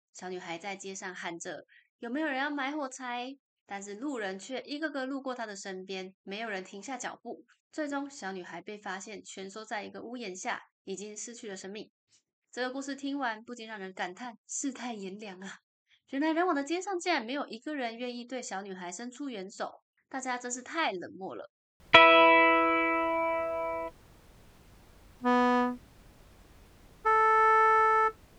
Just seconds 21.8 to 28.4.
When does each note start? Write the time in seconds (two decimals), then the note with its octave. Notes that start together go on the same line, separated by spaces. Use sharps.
21.94 E4 B4 E5
25.23 B3
27.05 A4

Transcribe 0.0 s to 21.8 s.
小女孩在街上喊着：“有没有人要买火柴？”但是路人却一个个路过她的身边，没有人停下脚步。最终，小女孩被发现蜷缩在一个屋檐下，已经失去了生命。这个故事听完，不禁让人感叹世态炎凉啊！原来人往的街上竟然没有一个人愿意对小女孩伸出援手，大家真是太冷漠了。